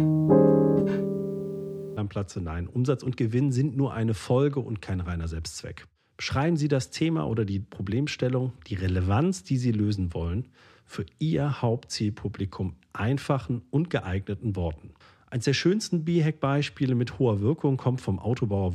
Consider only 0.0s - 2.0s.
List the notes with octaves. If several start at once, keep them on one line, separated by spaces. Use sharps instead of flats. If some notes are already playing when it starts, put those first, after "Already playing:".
Already playing: D#3
G3 C#4 G#4 C5
G3